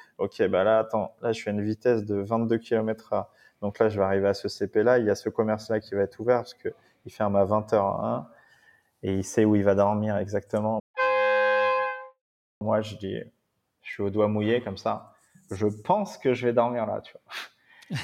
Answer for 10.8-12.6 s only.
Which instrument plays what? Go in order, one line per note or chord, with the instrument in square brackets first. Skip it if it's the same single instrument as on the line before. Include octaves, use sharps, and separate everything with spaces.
[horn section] C5 G#5